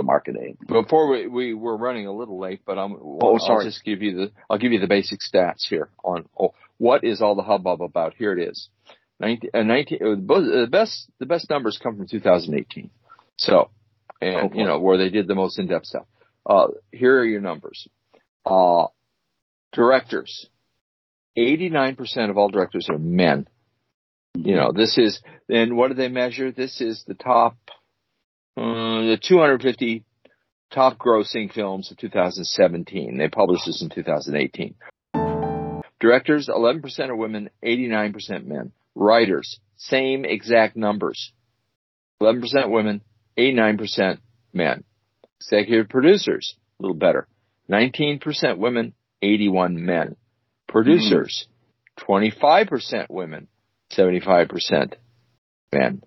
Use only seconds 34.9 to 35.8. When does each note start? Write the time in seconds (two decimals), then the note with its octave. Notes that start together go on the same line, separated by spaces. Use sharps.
35.14 E2 D3 A3 A5
35.42 G5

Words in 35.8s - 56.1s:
Directors, 11% are women, 89% men. Writers, same exact numbers. 11% women, 89% men. Executive producers, a little better. 19% women, 81 men. Producers, mm. 25% women, 75% men.